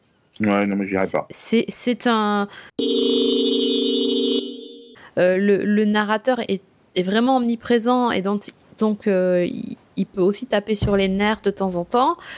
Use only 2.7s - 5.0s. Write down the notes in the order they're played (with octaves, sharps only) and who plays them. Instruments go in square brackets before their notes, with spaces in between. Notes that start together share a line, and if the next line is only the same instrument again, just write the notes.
[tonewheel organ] B3 C#4 D4 G4 A4 A#4